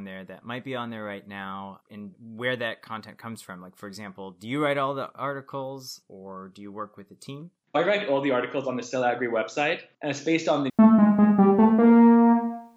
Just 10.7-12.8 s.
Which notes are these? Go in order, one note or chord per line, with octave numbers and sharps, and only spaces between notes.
A3
G#3
G#3
G3
A3
A#3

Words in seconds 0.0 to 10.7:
there that might be on there right now and where that content comes from. Like, for example, do you write all the articles or do you work with a team? I write all the articles on the Cell Agri website, and it's based on the